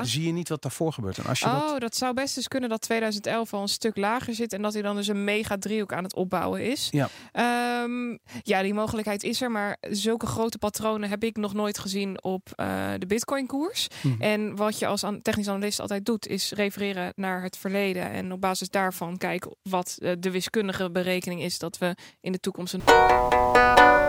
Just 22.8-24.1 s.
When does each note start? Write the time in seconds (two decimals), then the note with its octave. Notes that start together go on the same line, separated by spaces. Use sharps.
22.88 B2 F#4 A#4
23.09 B2
23.32 B2
23.55 B3
23.77 F#3 B3 D4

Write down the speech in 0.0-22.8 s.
zie je niet wat daarvoor gebeurt. En als je oh, dat... zou best eens kunnen dat 2011 al een stuk lager zit en dat hij dan dus een mega driehoek aan het opbouwen is. Ja, um, ja die mogelijkheid is er, maar zulke grote patronen heb ik nog nooit gezien op uh, de Bitcoin-koers. Mhm. En wat je als technisch analist altijd doet, is refereren naar het verleden en op basis daarvan kijken wat uh, de wiskundige berekening is dat we in de toekomst een